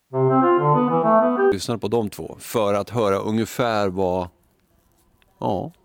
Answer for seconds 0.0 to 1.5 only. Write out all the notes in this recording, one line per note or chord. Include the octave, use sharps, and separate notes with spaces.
C3
C4
F4
D3
B3
E3
A3
B3
G4